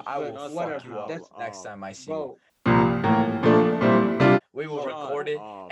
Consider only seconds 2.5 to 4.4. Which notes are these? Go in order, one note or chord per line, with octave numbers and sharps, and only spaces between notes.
C2 A#2 F3
A2 E3 A#3
A#2 F3 A3 D4
A#2 G3 C4 E4
C3 G3 D4 F4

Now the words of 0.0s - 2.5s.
But- I will fuck whatever, you up that's- next time I see you.